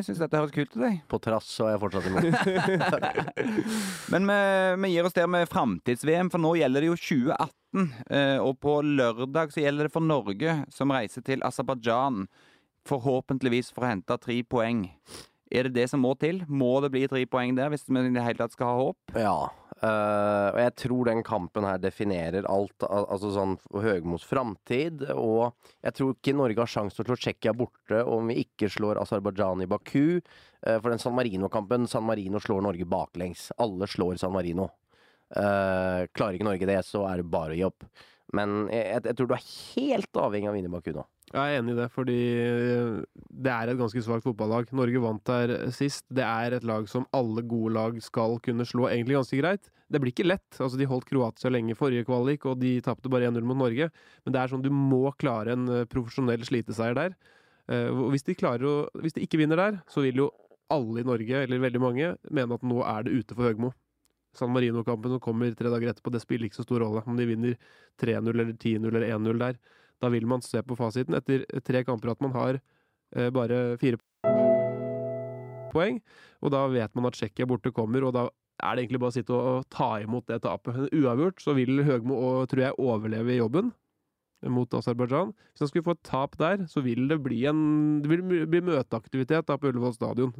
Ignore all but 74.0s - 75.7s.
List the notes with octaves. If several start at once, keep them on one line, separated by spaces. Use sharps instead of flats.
B2 G#3 E5